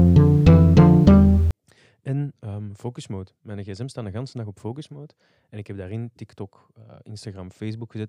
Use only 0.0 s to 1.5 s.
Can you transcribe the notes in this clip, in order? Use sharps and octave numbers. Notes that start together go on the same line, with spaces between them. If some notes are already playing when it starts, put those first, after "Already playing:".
Already playing: F2 F3
D3
F2 E3
D3 F3
E2 G3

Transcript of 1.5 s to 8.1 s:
En um, focus mode. Mijn gsm staat de hele dag op focus mode. En ik heb daarin TikTok, uh, Instagram, Facebook gezet.